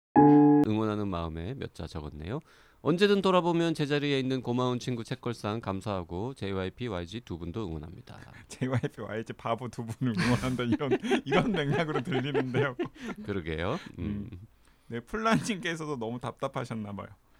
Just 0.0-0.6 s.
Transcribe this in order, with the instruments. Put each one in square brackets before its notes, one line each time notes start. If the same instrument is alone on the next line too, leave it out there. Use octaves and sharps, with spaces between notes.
[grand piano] D3 G#5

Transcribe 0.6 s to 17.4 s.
응원하는 마음에 몇자 적었네요. 언제든 돌아보면 제자리에 있는 고마운 친구 책걸상 감사하고 JYP, YG 두 분도 응원합니다. JYP, YG 바보 두 분을 응원한다 이런 이런 맥락으로 들리는데요. 그러게요. 음. 네, 플란님께서도 너무 답답하셨나 봐요.